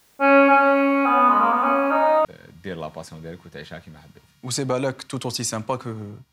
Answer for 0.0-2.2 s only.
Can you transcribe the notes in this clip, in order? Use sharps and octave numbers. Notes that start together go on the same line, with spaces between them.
C#4
C#4
B3
G#3
A#3
B3
C#4
D#4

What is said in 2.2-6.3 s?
dire la passion d'elle que tu as Ou c'est balak tout aussi sympa que